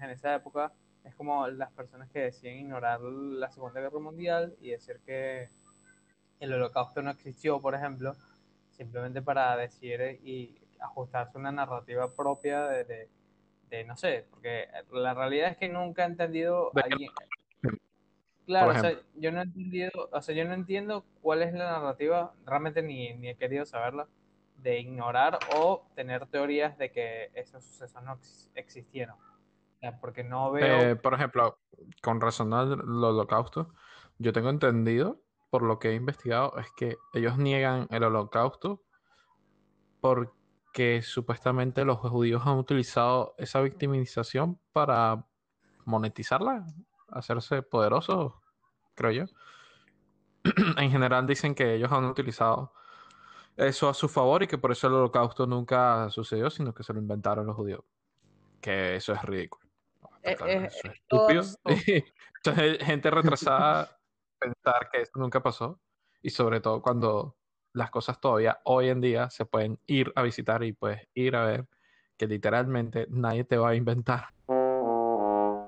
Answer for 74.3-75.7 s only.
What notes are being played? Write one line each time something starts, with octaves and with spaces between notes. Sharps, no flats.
C3
A#2
G#2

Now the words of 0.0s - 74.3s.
en esa época, es como las personas que deciden ignorar la Segunda Guerra Mundial y decir que el holocausto no existió, por ejemplo, simplemente para decir y ajustarse una narrativa propia de, de, de no sé, porque la realidad es que nunca he entendido alguien, Claro, o sea, yo no he entendido, o sea, yo no entiendo cuál es la narrativa, realmente ni, ni he querido saberla, de ignorar o tener teorías de que esos sucesos no ex- existieron. O sea, porque no veo, Eh, por ejemplo, con razón al holocausto, yo tengo entendido, por lo que he investigado, es que ellos niegan el holocausto porque supuestamente los judíos han utilizado esa victimización para monetizarla, hacerse poderosos, creo yo. En general dicen que ellos han utilizado eso a su favor y que por eso el holocausto nunca sucedió, sino que se lo inventaron los judíos. Que eso es ridículo. Eh, eh, eso es estúpido. Entonces, gente retrasada pensar que eso nunca pasó. Y sobre todo cuando las cosas todavía hoy en día se pueden ir a visitar y puedes ir a ver que literalmente nadie te va a inventar